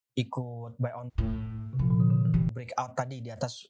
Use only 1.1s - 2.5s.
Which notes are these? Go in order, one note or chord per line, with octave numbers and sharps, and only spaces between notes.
A2
C3
A#2 F3
A#2
D3
D3
E3
G3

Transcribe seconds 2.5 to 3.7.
breakout tadi di atas